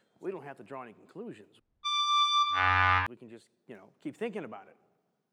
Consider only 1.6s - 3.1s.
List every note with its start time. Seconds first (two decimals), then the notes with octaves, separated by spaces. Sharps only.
1.84 D6
2.52 F#2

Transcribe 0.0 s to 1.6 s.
we don't have to draw any conclusions.